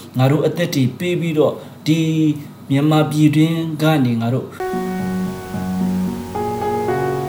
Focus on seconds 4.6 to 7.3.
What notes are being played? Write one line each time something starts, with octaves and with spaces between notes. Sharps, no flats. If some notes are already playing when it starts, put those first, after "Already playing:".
Already playing: F#4
F#3
F#2
F#2
F#2
F#3
F#3
A#2 G#4
A#2 G#4
C#3 F#4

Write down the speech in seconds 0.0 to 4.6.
ငါတို့အသက်တွေပေးပြီးတော့ဒီမြန်မာပြည်တွင်းကနေငါတို့